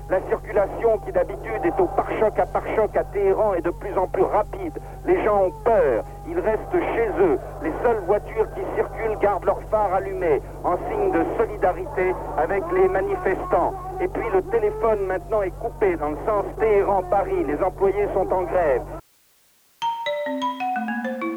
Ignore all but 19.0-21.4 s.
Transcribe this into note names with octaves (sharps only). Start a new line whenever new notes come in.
A#5
D5
C4
B5
F#5
A3
A#3
C5
E4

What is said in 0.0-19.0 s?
La circulation qui d'habitude est au pare-choc à pare-choc à Téhéran est de plus en plus rapide. Les gens ont peur. Ils restent chez eux. Les seules voitures qui circulent gardent leurs phares allumés en signe de solidarité avec les manifestants. Et puis le téléphone maintenant est coupé dans le sens Téhéran-Paris. Les employés sont en grève.